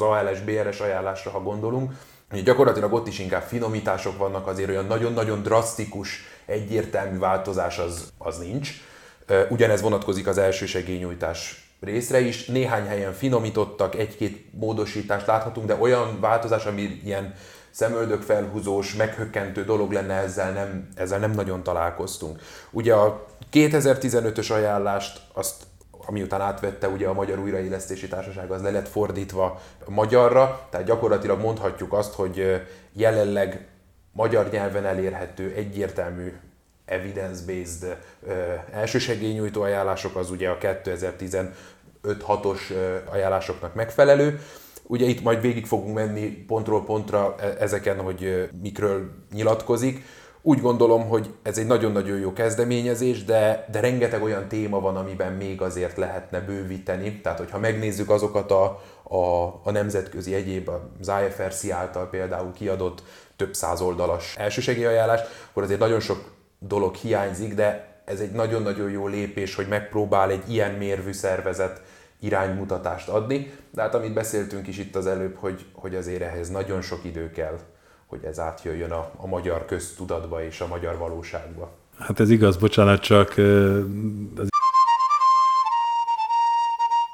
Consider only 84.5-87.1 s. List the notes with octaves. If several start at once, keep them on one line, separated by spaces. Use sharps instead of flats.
D6
C6
C6
A#5
C6
D6
C6
A5
A#5
A#5
A5
A#5
A#5
A#5